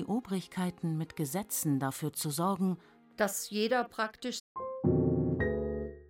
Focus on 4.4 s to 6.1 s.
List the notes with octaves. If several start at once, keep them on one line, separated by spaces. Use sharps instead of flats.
C5 C6
F2 B2 D3 D#3
D2 G#4 B4 A#6